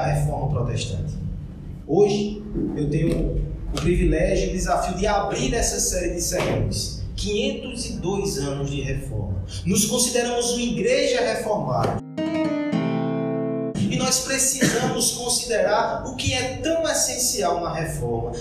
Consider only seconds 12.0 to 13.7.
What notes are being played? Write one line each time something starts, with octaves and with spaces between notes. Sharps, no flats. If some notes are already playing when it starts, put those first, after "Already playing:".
Already playing: D#3 C4
D#4
E4
D#4
D4
C3 E3 A3 C4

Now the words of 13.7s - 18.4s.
e nós precisamos considerar o que é tão essencial na reforma